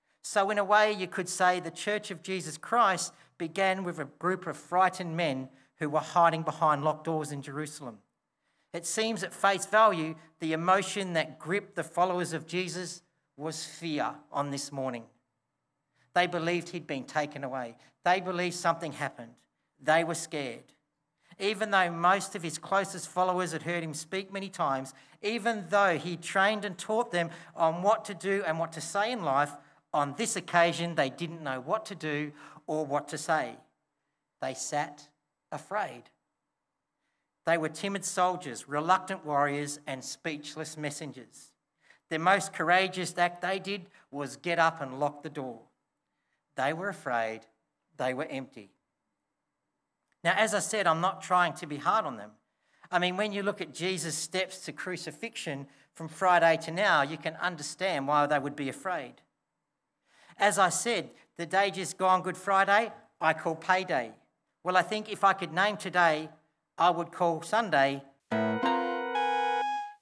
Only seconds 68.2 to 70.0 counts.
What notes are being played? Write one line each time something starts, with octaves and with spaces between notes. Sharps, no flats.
A2 A#4 B4 E5 F#5
C4 F4 A#5
G#5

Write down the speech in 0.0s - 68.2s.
So, in a way, you could say the Church of Jesus Christ began with a group of frightened men who were hiding behind locked doors in Jerusalem. It seems at face value, the emotion that gripped the followers of Jesus was fear on this morning. They believed he'd been taken away, they believed something happened. They were scared. Even though most of his closest followers had heard him speak many times, even though he trained and taught them on what to do and what to say in life, on this occasion they didn't know what to do or what to say. They sat afraid. They were timid soldiers, reluctant warriors, and speechless messengers. The most courageous act they did was get up and lock the door. They were afraid, they were empty. Now, as I said, I'm not trying to be hard on them. I mean, when you look at Jesus' steps to crucifixion from Friday to now, you can understand why they would be afraid. As I said, the day just gone Good Friday, I call payday. Well, I think if I could name today, I would call Sunday